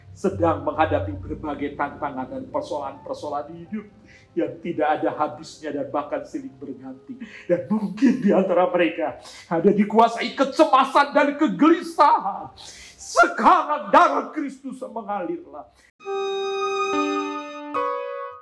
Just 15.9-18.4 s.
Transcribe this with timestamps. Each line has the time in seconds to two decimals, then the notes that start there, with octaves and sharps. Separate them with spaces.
16.06 G4 D#6
16.93 D4
17.74 B4 C#5 C#6 D#6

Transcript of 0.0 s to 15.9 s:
sedang menghadapi berbagai tantangan dan persoalan-persoalan hidup yang tidak ada habisnya dan bahkan silih berganti. Dan mungkin di antara mereka ada dikuasai kecemasan dan kegelisahan. Sekarang darah Kristus mengalirlah.